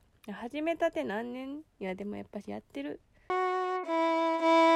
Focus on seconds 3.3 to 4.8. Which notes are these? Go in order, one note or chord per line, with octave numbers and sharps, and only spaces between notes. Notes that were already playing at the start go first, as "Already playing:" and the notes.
Already playing: F#4
E4
E4